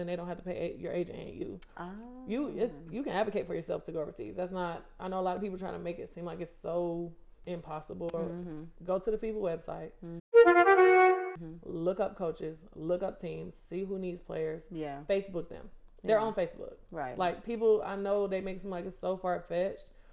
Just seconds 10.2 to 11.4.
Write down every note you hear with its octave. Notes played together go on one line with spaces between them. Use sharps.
A#4
F4
F4
G4
F#4